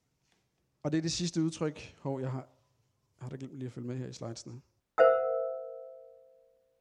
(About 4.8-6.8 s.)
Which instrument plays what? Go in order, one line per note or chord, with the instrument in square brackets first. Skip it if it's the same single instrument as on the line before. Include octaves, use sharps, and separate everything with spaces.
[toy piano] A#4 C5 E5 F#5 E6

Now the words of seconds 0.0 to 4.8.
og det er det sidste udtryk. Hov, jeg har, jeg har da glemt lige at følge med her i slidesene.